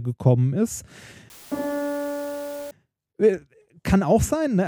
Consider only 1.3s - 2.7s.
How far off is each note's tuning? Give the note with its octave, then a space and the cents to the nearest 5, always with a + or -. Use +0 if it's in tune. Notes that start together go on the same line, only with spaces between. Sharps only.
D4 -35